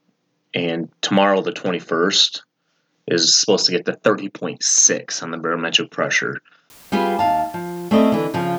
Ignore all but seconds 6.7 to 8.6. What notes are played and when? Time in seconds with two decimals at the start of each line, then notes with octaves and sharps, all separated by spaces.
6.92 G3 F4 G4 G#4 B4
7.19 D#2 F5 A5
7.54 F3
7.91 A3 C4 C#4 E4 D5 D#5
8.12 D3 E3
8.34 C#3 F3